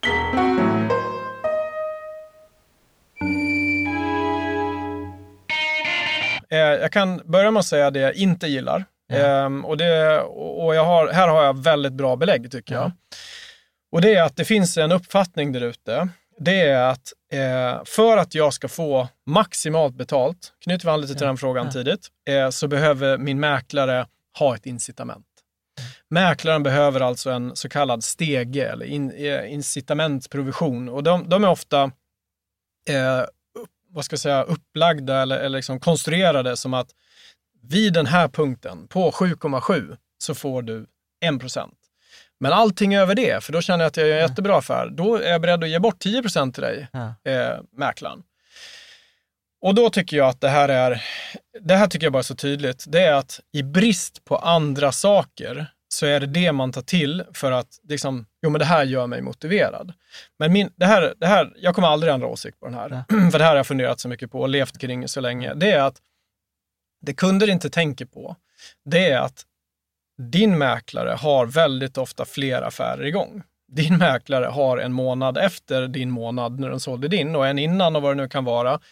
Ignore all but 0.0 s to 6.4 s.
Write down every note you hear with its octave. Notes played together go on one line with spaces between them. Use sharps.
E1 B6 G7
C4 F#4
A2 E3 F#3
C5
D#5
F#2 D4 D7
E4 G#4 G#5
D#4
D4 F4
D#4
B2 G5